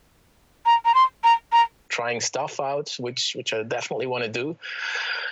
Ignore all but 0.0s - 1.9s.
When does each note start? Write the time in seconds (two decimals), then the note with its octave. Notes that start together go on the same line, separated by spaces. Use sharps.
0.66 A#5
0.85 A#5
0.95 C6
1.24 A#5
1.53 A#5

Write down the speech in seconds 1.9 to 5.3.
trying stuff out, which which I definitely want to do.